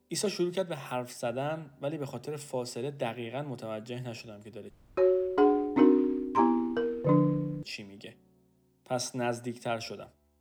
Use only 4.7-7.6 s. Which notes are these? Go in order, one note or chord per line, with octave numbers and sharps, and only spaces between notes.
F#4 C#5
D4 G#4 F#5
C4 D4 D#4 F#4 A#4
B3 E4 G4 A#5 C6
A#4
D3 F3 D4